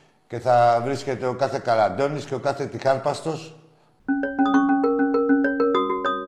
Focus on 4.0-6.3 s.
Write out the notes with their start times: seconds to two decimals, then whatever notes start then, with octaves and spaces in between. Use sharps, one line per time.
4.08 C#4
4.23 C#5
4.39 C#4
4.46 D#6
4.54 C#4 C#6
4.69 C#4
4.84 A#4
4.99 C#4
5.14 A#4
5.29 C#4
5.44 C#5
5.60 A#4
5.75 F#4 D#6
5.90 F#4
6.05 C#5 D#6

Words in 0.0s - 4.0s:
και θα βρίσκεται ο κάθε Καραντώνης και ο κάθε Τυχάρπαστος,